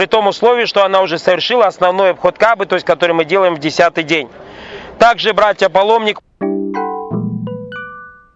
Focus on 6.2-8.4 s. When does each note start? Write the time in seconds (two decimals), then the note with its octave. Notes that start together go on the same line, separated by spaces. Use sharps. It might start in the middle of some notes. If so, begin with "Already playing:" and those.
6.41 G3 D4 E4 G4
6.74 A4 F#5 G5 B5 C6
7.11 A#2 E3 F3 G3 G#3 A#3
7.47 B4
7.72 D6 F#6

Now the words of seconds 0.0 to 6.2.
том условии, что она уже совершила основной обход Кабы, то есть который мы делаем в десятый день. Также, братья, паломник